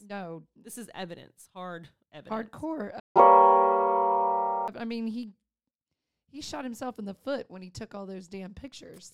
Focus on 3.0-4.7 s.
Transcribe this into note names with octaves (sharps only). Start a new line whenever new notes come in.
G3 A#3 B4 C#5